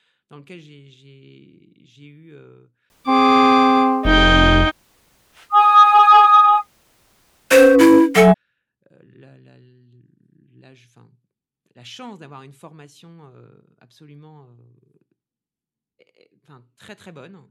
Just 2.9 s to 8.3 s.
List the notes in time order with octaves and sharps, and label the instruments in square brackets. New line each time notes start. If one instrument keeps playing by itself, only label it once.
[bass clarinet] C4 [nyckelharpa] G#4 D6
[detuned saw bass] F1 [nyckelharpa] D#4 G5
[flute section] G#5 D#6
[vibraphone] C#4 B4 [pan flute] C5
[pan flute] E4
[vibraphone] F#3 E5 G#5 [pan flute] A4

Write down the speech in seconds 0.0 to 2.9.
dans lequel j'ai eu